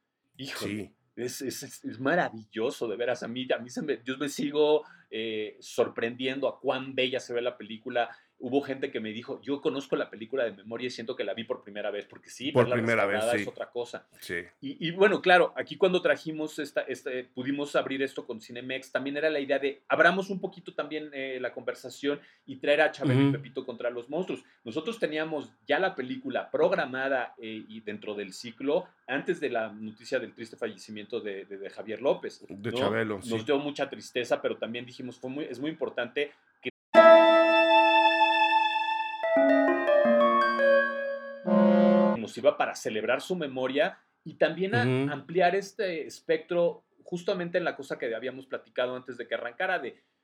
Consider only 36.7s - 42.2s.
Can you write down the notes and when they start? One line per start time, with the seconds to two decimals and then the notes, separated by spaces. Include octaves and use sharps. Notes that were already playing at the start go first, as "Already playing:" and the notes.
36.95 E4 E5 A5
39.23 E5
39.36 C#4
39.49 D#5
39.68 F4
39.87 D5
40.05 A#3
40.21 C#6
40.41 G6
40.59 C#5
41.46 F3 F#3 G#3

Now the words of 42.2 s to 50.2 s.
nos sirva para celebrar su memoria y también ampliar este espectro justamente en la cosa que habíamos platicado antes de que arrancara de